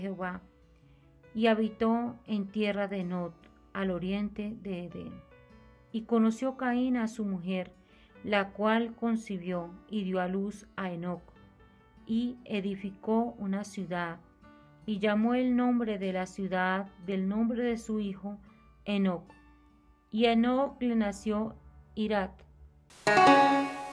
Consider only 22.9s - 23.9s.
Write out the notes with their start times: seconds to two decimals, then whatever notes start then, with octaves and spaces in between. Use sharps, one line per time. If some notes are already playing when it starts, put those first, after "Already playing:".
23.07 G#3
23.17 F#4
23.27 C#4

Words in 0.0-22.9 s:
Jehová y habitó en tierra de Nod, al oriente de Edén. Y conoció Caín a su mujer, la cual concibió y dio a luz a Enoc, y edificó una ciudad y llamó el nombre de la ciudad del nombre de su hijo Enoc. Y a Enoc le nació Irat,